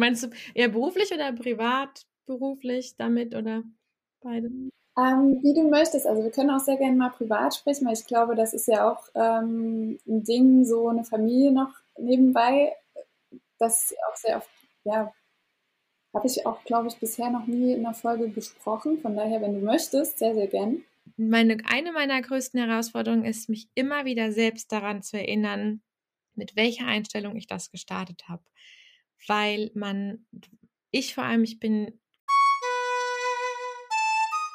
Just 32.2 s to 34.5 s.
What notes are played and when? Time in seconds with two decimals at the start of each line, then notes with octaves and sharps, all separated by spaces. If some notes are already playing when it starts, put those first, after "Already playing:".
32.28 C#6
32.62 B4
33.91 A5
34.32 D#6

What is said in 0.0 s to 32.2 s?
Meinst du eher beruflich oder privat, beruflich damit oder beide? Ähm, wie du möchtest. Also wir können auch sehr gerne mal privat sprechen, weil ich glaube, das ist ja auch ähm, ein Ding, so eine Familie noch nebenbei. Das auch sehr oft, ja, habe ich auch, glaube ich, bisher noch nie in einer Folge besprochen. Von daher, wenn du möchtest, sehr, sehr gern meine, eine meiner größten Herausforderungen ist, mich immer wieder selbst daran zu erinnern, mit welcher Einstellung ich das gestartet habe. Weil man, ich vor allem, ich bin